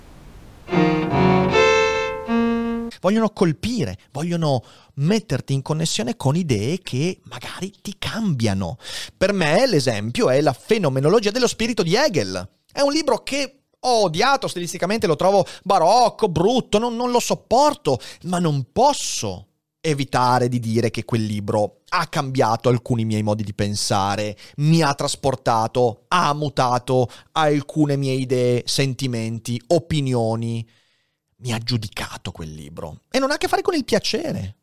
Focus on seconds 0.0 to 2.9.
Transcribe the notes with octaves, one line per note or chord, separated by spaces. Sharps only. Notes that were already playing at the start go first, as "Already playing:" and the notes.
D#3 F3 F4
E2 C#3 F#3
A4 C5
A#3